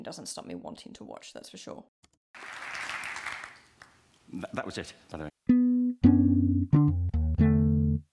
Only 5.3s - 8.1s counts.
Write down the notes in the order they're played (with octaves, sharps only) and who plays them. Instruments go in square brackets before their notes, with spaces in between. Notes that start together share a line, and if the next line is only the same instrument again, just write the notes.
[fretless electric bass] B3
F#2 B3 C#4 D4
D3 C#4 D4
F2
D#2
E2 D3 A3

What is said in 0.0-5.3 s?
Doesn't stop me wanting to watch. That's for sure. That was it, by the way.